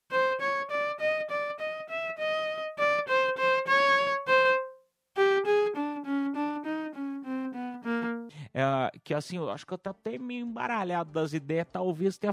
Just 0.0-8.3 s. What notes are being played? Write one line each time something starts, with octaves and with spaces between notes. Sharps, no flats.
C5
C#5
D5
D#5
D5
D#5
E5
D#5
D5
C5
C5
C#5
C5
G4
G#4
D4
C#4
D4
D#4
C#4
C4
B3
A#3